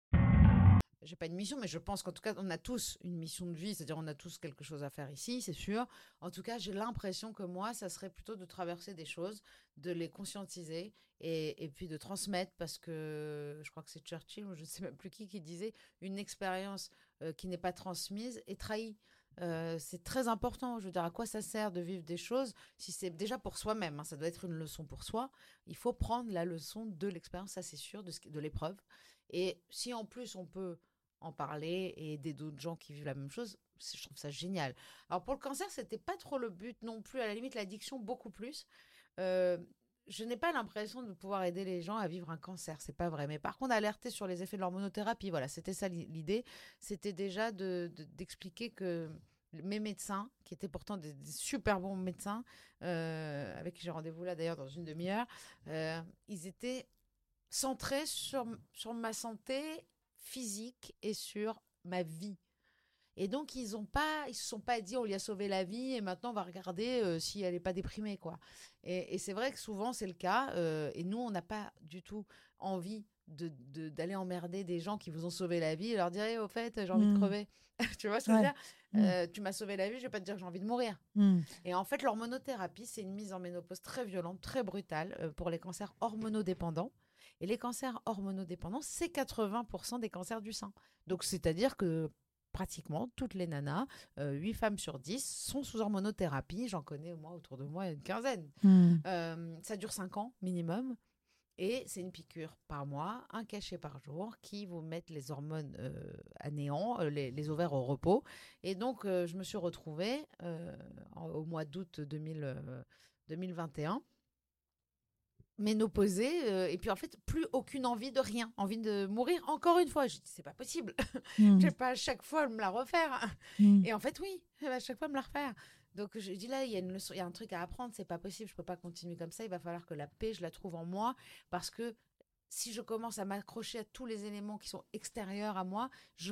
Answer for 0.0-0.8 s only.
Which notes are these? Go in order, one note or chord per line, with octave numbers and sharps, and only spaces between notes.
D#1 E2 F#3
F#1 C#2 G#3
E1 F#2 F#3 A#3
A1